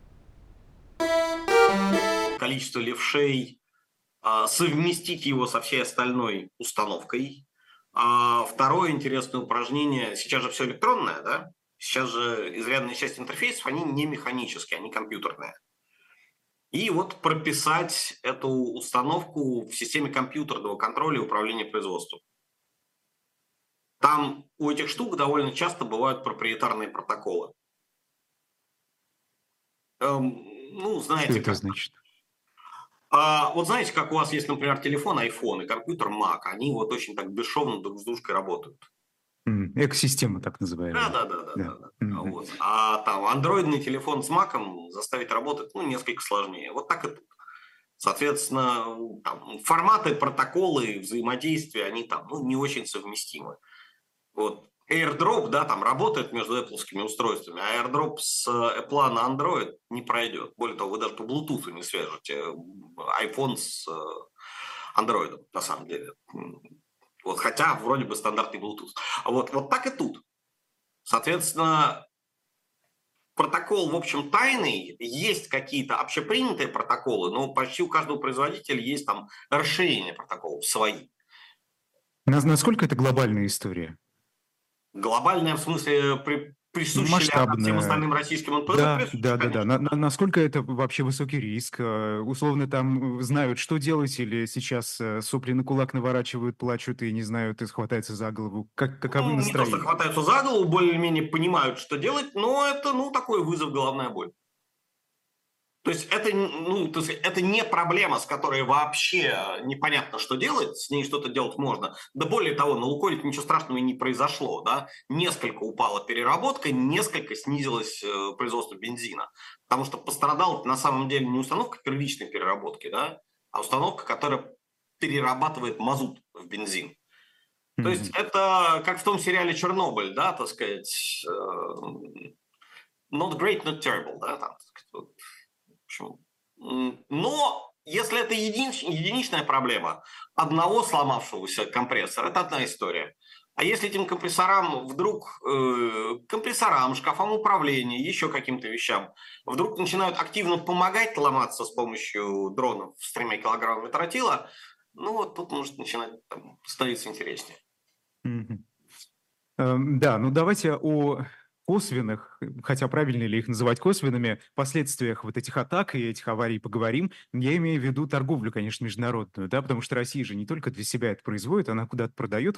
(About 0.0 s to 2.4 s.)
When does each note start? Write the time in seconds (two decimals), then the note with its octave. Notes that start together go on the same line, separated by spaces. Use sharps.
1.00 E4
1.48 G4 A#4
1.69 G3
1.93 E4 A4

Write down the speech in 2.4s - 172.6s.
количество левшей, совместить его со всей остальной установкой. А второе интересное упражнение, сейчас же все электронное, да? Сейчас же изрядная часть интерфейсов, они не механические, они компьютерные. И вот прописать эту установку в системе компьютерного контроля и управления производством. Там у этих штук довольно часто бывают проприетарные протоколы. Эм, ну, знаете, Что это как... значит? А, вот знаете, как у вас есть, например, телефон iPhone и компьютер Mac, они вот очень так бесшовно друг с дружкой работают. Экосистема, так называемая. Да, да, да, да. да. да. Mm-hmm. Вот. А там андроидный телефон с маком заставить работать, ну, несколько сложнее. Вот так и тут. Соответственно, там, форматы, протоколы, взаимодействия, они там ну, не очень совместимы. Вот. AirDrop, да, там работает между Apple устройствами, а AirDrop с Apple на Android не пройдет. Более того, вы даже по Bluetooth не свяжете iPhone с э, Android, на самом деле. Вот, хотя вроде бы стандартный Bluetooth. Вот, вот так и тут. Соответственно, протокол, в общем, тайный, есть какие-то общепринятые протоколы, но почти у каждого производителя есть там расширение протоколов свои. Насколько это глобальная история? Глобальная в смысле при, присущая всем остальным российским НПЗ? Да, да, да, да. На, на, насколько это вообще высокий риск? Э, условно там знают, что делать, или сейчас э, сопли на кулак наворачивают, плачут и не знают, и хватаются за голову? Как, каковы ну, настроения? Не то, что хватаются за голову, более-менее понимают, что делать, но это, ну, такой вызов, головная боль. То есть это, ну, то есть это не проблема, с которой вообще непонятно, что делать, с ней что-то делать можно. Да более того, на Лукойле ничего страшного и не произошло. Да? Несколько упала переработка, несколько снизилось э, производство бензина. Потому что пострадал на самом деле не установка первичной переработки, да, а установка, которая перерабатывает мазут в бензин. Mm-hmm. То есть это как в том сериале «Чернобыль», да, так сказать, э, not great, not terrible, да, там, общем, но если это единич, единичная проблема одного сломавшегося компрессора, это одна история. А если этим компрессорам вдруг, э, компрессорам, шкафам управления, еще каким-то вещам, вдруг начинают активно помогать ломаться с помощью дронов с тремя килограммами тротила, ну вот тут может начинать там, становиться интереснее. Mm-hmm. Да, ну давайте о косвенных, хотя правильно ли их называть косвенными, последствиях вот этих атак и этих аварий поговорим. Я имею в виду торговлю, конечно, международную, да, потому что Россия же не только для себя это производит, она куда-то продает.